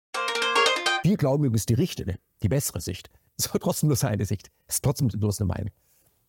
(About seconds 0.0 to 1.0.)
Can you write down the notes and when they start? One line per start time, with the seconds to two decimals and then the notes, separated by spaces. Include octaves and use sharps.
0.14 A#3 C5
0.28 A#4
0.35 A#3
0.42 C5
0.55 G#4 A#4 C#5
0.66 C5 D#5
0.76 F4
0.86 D#5 G5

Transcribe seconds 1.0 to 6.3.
Wir glauben übrigens die richtige, die bessere Sicht. Es war trotzdem nur seine Sicht. Es ist trotzdem bloß eine Meinung.